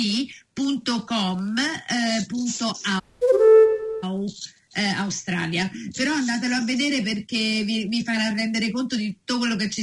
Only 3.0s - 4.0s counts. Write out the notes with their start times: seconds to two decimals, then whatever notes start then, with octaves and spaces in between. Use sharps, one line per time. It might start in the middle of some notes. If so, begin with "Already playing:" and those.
3.22 B4
3.27 C5
3.33 G4
3.39 A4